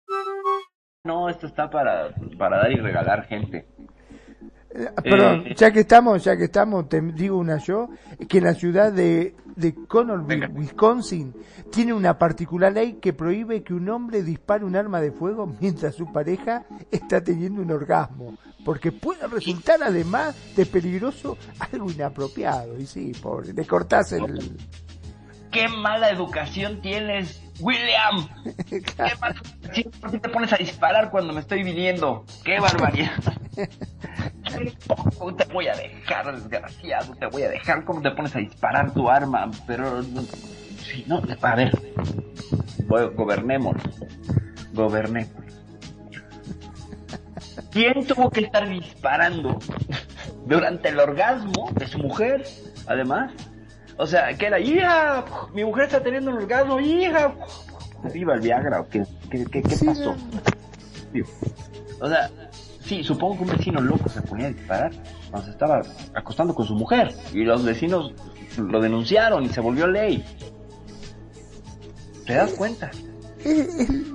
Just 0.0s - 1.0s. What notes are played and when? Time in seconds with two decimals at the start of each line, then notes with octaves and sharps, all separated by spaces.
0.08 G4 E6
0.25 G4
0.43 G4 C#6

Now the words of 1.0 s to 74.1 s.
No, esto está para, para dar y regalar gente. Eh, Perdón, Eh, ya que estamos, ya que estamos, te digo una yo, que la ciudad de, de. Wisconsin, tiene una particular ley que prohíbe que un hombre dispare un arma de fuego mientras su pareja está teniendo un orgasmo, porque puede resultar además de peligroso algo inapropiado. Y sí, pobre, le cortás el... ¡Qué mala educación tienes, William! ¡Qué! ¿Por qué te pones a disparar cuando me estoy viniendo? ¡Qué barbaridad! ¡Qué poco te voy a dejar, desgraciado! Te voy a dejar. ¿Cómo te pones a disparar tu arma? Pero, sí, no, a ver. Voy- Gobernemos. Gobernemos. ¿Quién tuvo que estar disparando durante el orgasmo de su mujer? Además, o sea, que era, hija, mi mujer está teniendo un orgasmo, hija. ¿Viva el Viagra o qué, qué, qué, qué Sí, pasó? O sea, sí, supongo que un vecino loco se ponía a disparar cuando se estaba acostando con su mujer y los vecinos lo denunciaron y se volvió ley. ¿Te das cuenta? es,